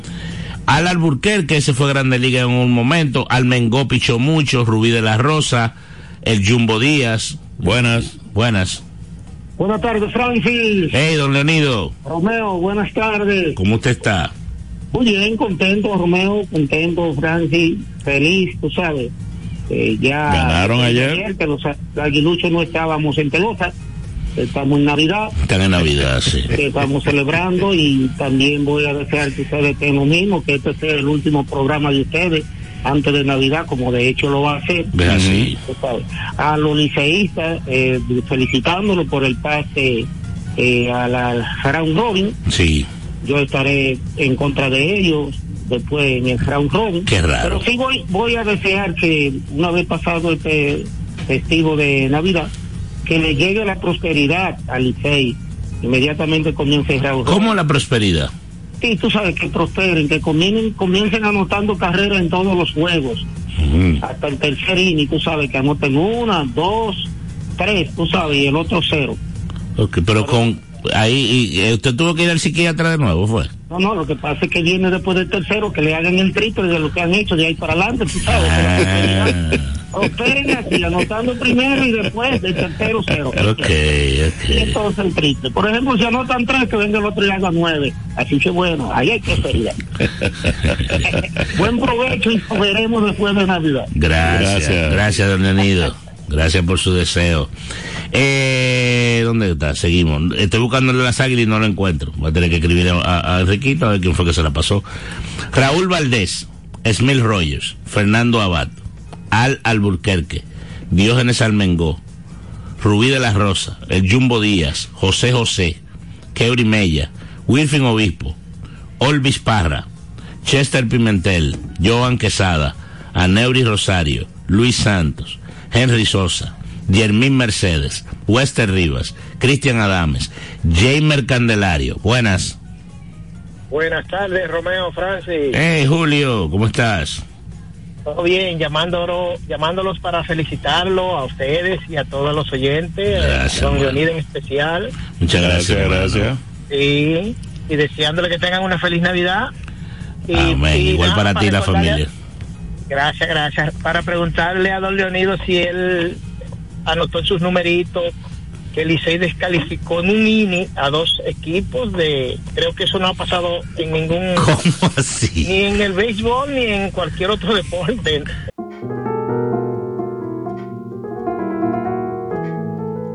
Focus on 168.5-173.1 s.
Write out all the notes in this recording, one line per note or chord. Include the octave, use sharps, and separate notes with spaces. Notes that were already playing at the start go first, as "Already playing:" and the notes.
G#3 F4
B2 G4
G#4
G4
G#3 A4
B2 A#4
G#3 F4
B2
G#3 F4
B2 E4
G3 F4
A#2
A#2 G4
G#4
F4
A#3 F#4
F4
G3 E4
E4
A#2 F4
F4
A#2 F#4
A#3
E3 G#4
A2
A2 A4
B4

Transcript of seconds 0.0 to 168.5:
Al Alburquerque, ese fue Grande Liga en un momento, Almengó pichó mucho, Rubí de la Rosa, el Jumbo Díaz, Buenas. buenas. Buenas tardes, Francis. Hey, don Leonido, Romeo, buenas tardes. ¿cómo usted está? Muy bien, contento, Romeo, contento, Francis, feliz, tú sabes. Eh, ya Ganaron ayer. que los aguiluchos no estábamos en pelota, estamos en Navidad, Están en Navidad, sí. que estamos celebrando y también voy a desear que ustedes tengan lo mismo, que este sea el último programa de ustedes antes de Navidad, como de hecho lo va a hacer. Así. A los liceístas, eh, felicitándolo por el pase eh, a la Round Robin. Sí. Yo estaré en contra de ellos después en el Round Robin. Qué raro. Pero sí voy, voy a desear que una vez pasado este festivo de Navidad, que le llegue la prosperidad al Licey. Inmediatamente comience Robin. ¿Cómo la prosperidad? Sí, tú sabes que prosperen, que comiencen, comiencen anotando carreras en todos los juegos. hasta el tercer inning, tú sabes, que anoten una, dos, tres, tú sabes, y el otro cero. Ok, pero con ahí y, eh, usted tuvo que ir al psiquiatra de nuevo, fue. No, no, lo que pasa es que viene después del tercero, que le hagan el triple de lo que han hecho de ahí para adelante, tú sabes. Ah. Operen así, anotando primero y después del tercero cero. Ok, ok. entonces el triple. Por ejemplo, si anotan tres, que venga el otro y haga nueve. Así que bueno, ahí hay que sería. Buen provecho y nos veremos después de Navidad. Gracias, Gracias. gracias, don. Gracias por su deseo. Eh, ¿Dónde está? Seguimos. Estoy buscando las águilas y no lo encuentro. Voy a tener que escribir a, a Enriquito a ver quién fue que se la pasó. Raúl Valdés, Smil Rogers, Fernando Abad, Al Alburquerque, Diógenes Almengó, Rubí de la Rosa, El Jumbo Díaz, José José, Keuri Mella, Wilfin Obispo, Olvis Parra, Chester Pimentel, Joan Quesada, Aneuri Rosario, Luis Santos, Henry Sosa, Yermín Mercedes, Wester Rivas, Cristian Adames, Jamer Candelario. Buenas. Buenas tardes, Romeo Francis. Hey, Julio, ¿cómo estás? Todo bien, llamándolo, llamándolos para felicitarlo a ustedes y a todos los oyentes, Gracias, a don en especial, Muchas gracias. Gracias, gracias. y, y deseándole que tengan una feliz Navidad. Y, Amén. y Igual nada, para ti y la familia. Gracias, gracias. Para preguntarle a don Leonido si él anotó sus numeritos que el Licey descalificó en un INI a dos equipos de, creo que eso no ha pasado en ningún, ¿Cómo así? ni en el béisbol ni en cualquier otro deporte.